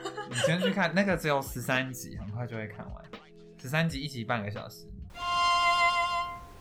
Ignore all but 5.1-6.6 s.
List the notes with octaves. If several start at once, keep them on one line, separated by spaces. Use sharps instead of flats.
F5 C6